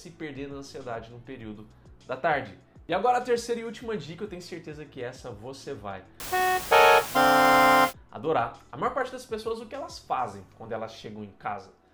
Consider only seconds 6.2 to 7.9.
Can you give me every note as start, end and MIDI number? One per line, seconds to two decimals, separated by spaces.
6.32 6.57 66
6.72 6.98 69
6.72 6.98 70
6.72 6.98 73
6.72 6.98 75
6.72 6.98 78
6.72 6.98 80
7.15 7.84 50
7.15 7.84 60
7.15 7.84 77
7.15 7.84 84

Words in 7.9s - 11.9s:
adorar. A maior parte das pessoas, o que elas fazem quando elas chegam em casa?